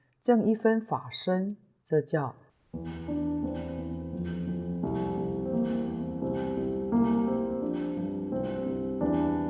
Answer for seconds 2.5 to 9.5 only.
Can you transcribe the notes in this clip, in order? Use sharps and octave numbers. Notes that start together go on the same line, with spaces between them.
E2
E2 D4
E2 C4
E2
F2
F2
C2
C2
C4
E3 A#3
C4
E2
C2 C4
C2
C2 A#3
C2 C4
F3 D4
G2
C2 C4
C2
E2 D4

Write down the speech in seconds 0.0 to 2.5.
证一分法身，这叫